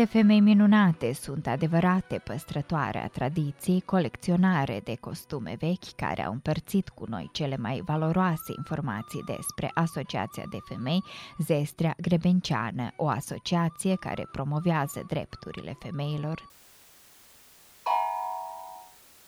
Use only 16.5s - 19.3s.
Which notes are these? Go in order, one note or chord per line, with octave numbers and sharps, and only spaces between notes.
E5 F#5 G#5 A#5 B5 C#6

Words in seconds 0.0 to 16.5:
femei minunate sunt adevărate păstrătoare a tradiției, colecționare de costume vechi care au împărțit cu noi cele mai valoroase informații despre Asociația de Femei Zestrea Grebenceană, o asociație care promovează drepturile femeilor,